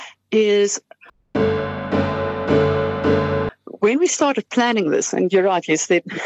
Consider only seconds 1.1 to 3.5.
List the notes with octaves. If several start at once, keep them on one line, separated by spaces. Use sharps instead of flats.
G1 F#2 D3 A3 D4
G1 F#2 D3 A3 D4
G1 F#2 D3 A3 D4
G1 F#2 D3 A3 D4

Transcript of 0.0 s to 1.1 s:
is